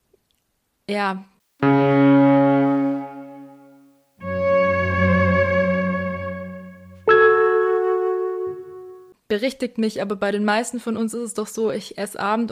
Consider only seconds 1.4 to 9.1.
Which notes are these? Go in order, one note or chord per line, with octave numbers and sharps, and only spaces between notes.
C#3 C#4
F#2 C#5
F#4 A4 E6 G#6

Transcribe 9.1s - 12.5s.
berichtigt mich, aber bei den meisten von uns ist es doch so, ich esse Abend